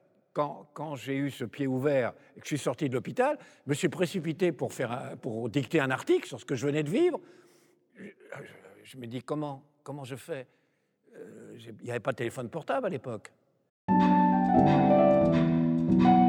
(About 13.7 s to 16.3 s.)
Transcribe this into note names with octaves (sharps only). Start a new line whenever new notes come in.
F#3 B3 D4 A5
A5
G5
F#5
D3 G3 C4 E4 E5
F#5
D5
E5
E3 B3 E4
B2 F#3 B3 E4
F#5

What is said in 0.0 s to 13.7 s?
quand, j'ai eu ce pied ouvert et que je suis sorti de l'hôpital, je me suis précipité pour, faire pour dicter un article sur ce que je venais de vivre. Je, me dis comment, comment je fais? Euh, Il n'y avait pas de téléphone portable à l'époque.